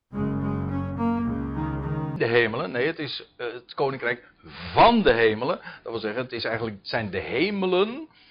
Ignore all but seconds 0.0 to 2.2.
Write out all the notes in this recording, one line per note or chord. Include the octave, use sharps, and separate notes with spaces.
F#1 F#2 C#3 G#3
G#3
C#4
A#3
C#2 C#3
D#3
D#3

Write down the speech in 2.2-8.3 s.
de hemelen. Nee, het is eh, het koninkrijk van de hemelen. Dat wil zeggen, het, is eigenlijk, zijn de hemelen